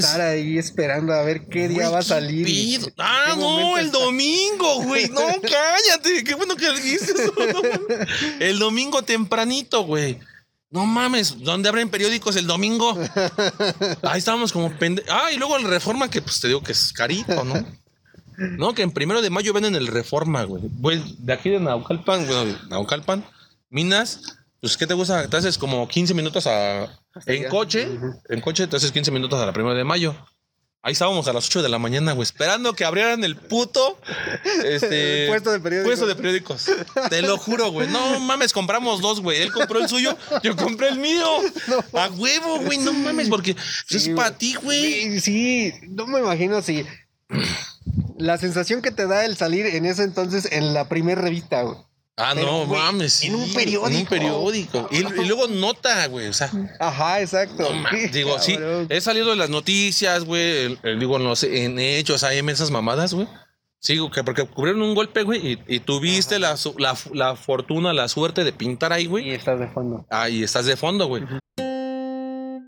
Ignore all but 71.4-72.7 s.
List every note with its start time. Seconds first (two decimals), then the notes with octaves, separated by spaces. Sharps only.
71.58 C4